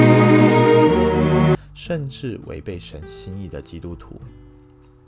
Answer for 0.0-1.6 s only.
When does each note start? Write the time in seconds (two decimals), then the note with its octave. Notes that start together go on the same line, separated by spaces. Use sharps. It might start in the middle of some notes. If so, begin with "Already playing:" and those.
Already playing: B2 G#3 D#4
0.49 A#4
0.89 D#2 D#3 F#3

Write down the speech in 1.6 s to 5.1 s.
甚至违背神心意的基督徒。